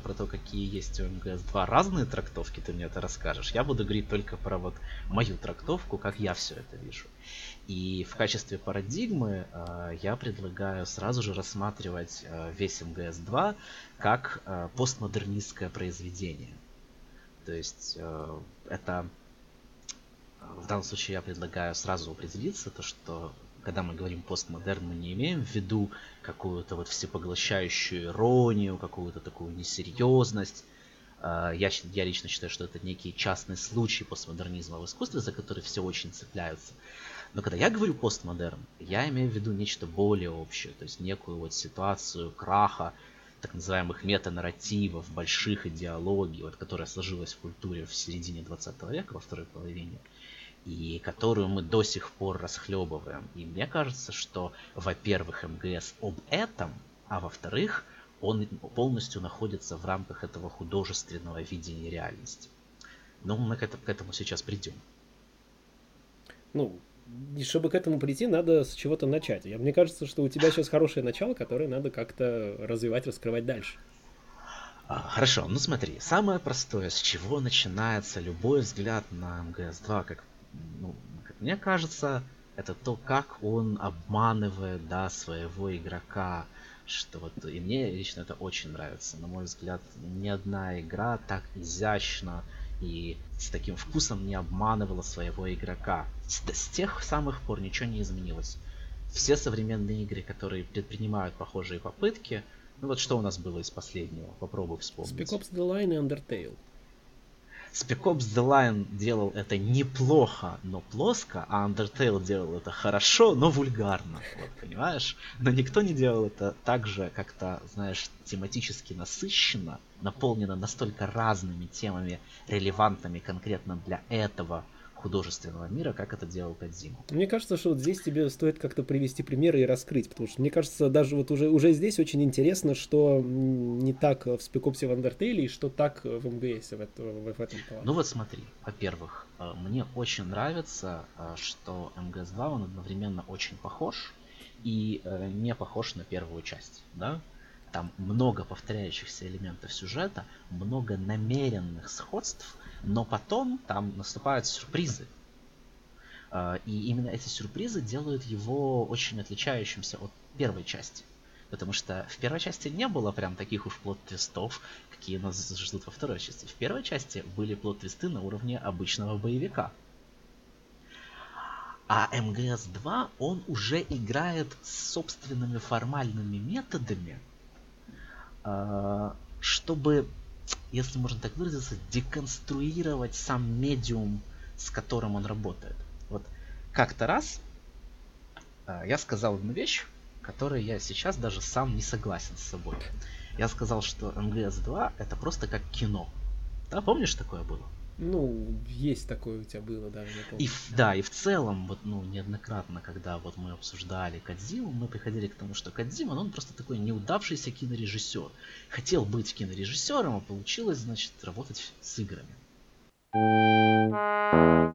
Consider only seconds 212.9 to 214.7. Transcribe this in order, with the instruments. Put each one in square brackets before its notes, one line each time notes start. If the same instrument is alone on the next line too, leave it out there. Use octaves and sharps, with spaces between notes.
[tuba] A2 [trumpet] G5
[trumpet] G#3
[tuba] E2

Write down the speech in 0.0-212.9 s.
про то, какие есть у МГС-2 разные трактовки, ты мне это расскажешь. Я буду говорить только про вот мою трактовку, как я все это вижу. И в качестве парадигмы э, я предлагаю сразу же рассматривать э, весь МГС-2 как э, постмодернистское произведение. То есть э, это в данном случае я предлагаю сразу определиться, то что когда мы говорим постмодерн, мы не имеем в виду какую-то вот всепоглощающую иронию, какую-то такую несерьезность. Э, я, я лично считаю, что это некий частный случай постмодернизма в искусстве, за который все очень цепляются. Но когда я говорю постмодерн, я имею в виду нечто более общее, то есть некую вот ситуацию краха, так называемых метанарративов, больших идеологий, вот, которая сложилась в культуре в середине 20 века, во второй половине, и которую мы до сих пор расхлебываем. И мне кажется, что, во-первых, МГС об этом, а во-вторых, он полностью находится в рамках этого художественного видения реальности. Но мы к этому, к этому сейчас придем. Ну, и чтобы к этому прийти, надо с чего-то начать. Я, мне кажется, что у тебя сейчас хорошее начало, которое надо как-то развивать, раскрывать дальше. А, хорошо, ну смотри, самое простое, с чего начинается любой взгляд на МГС-2, как, ну, как мне кажется, это то, как он обманывает, да, своего игрока, что вот и мне лично это очень нравится. На мой взгляд, ни одна игра так изящно и с таким вкусом не обманывала своего игрока. С, с тех самых пор ничего не изменилось. Все современные игры, которые предпринимают похожие попытки, ну вот что у нас было из последнего, попробуй вспомнить. Spec Ops The Line и Undertale. Spec Ops The Line делал это неплохо, но плоско, а Undertale делал это хорошо, но вульгарно. Вот, понимаешь? Но никто не делал это так же, как-то, знаешь, тематически насыщенно, наполнено настолько разными темами, релевантными конкретно для этого художественного мира, как это делал Кадзима. Мне кажется, что вот здесь тебе стоит как-то привести примеры и раскрыть, потому что мне кажется, даже вот уже, уже здесь очень интересно, что не так в Спекопсе в Undertale и что так в МГС в, это, в этом плане. Ну вот смотри, во-первых, э, мне очень нравится, э, что МГС-2 он одновременно очень похож и э, не похож на первую часть, да? Там много повторяющихся элементов сюжета, много намеренных сходств, но потом там наступают сюрпризы. А, и именно эти сюрпризы делают его очень отличающимся от первой части. Потому что в первой части не было прям таких уж плод-твистов, какие нас ждут во второй части. В первой части были плод-твисты на уровне обычного боевика. А МГС-2, он уже играет с собственными формальными методами, а, чтобы если можно так выразиться, деконструировать сам медиум, с которым он работает. Вот как-то раз э, я сказал одну вещь, которой я сейчас даже сам не согласен с собой. Я сказал, что МГС-2 это просто как кино. Да, помнишь, такое было? Ну, есть такое у тебя было, да, я помню. И, да, и в целом, вот, ну, неоднократно, когда вот мы обсуждали Кадзиму, мы приходили к тому, что Кадзима, ну, он просто такой неудавшийся кинорежиссер. Хотел быть кинорежиссером, а получилось, значит, работать с играми.